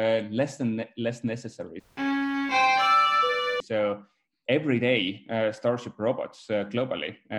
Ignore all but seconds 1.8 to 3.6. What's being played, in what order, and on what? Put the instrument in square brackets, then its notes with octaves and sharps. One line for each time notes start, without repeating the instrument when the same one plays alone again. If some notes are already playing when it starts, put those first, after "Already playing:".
[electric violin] C#4
C5 G5
[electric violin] D5 [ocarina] E6
[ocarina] B4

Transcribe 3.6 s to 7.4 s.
So every day, Starship robots globally